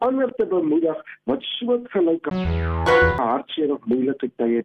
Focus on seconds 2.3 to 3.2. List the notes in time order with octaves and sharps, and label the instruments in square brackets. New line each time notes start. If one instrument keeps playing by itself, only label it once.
[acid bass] F#3
E2
[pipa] F#3 B4 C#6 [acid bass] F4
[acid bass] E2